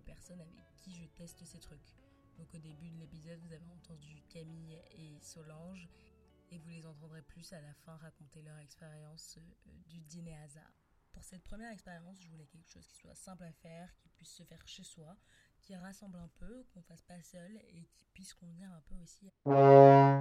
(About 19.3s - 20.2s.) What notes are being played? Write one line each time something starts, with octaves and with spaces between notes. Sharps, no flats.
C#3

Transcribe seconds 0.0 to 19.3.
personnes avec qui je teste ces trucs. Donc au début de l'épisode, vous avez entendu Camille et Solange et vous les entendrez plus à la fin raconter leur expérience euh, du dîner hasard. Pour cette première expérience, je voulais quelque chose qui soit simple à faire, qui puisse se faire chez soi, qui rassemble un peu, qu'on fasse pas seul et qui puisse convenir un peu aussi